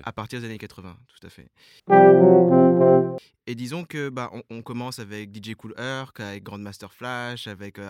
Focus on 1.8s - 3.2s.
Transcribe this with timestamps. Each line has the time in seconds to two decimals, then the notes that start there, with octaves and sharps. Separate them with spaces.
1.90 C3 F3 G3 G4
2.19 F#3 F#4
2.49 C3 C4
2.78 C3 C4